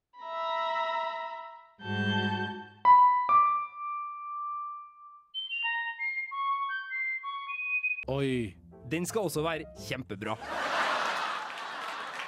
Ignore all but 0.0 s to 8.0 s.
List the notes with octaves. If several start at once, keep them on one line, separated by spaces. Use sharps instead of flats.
E5 A#5 B5
G#2 G3 F#4 A5 G6
B5
D6
G7
F7
A#5
C7
C#6
G6
C7
C#6
D#7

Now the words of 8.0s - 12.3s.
Oi. Den skal også være kjempebra.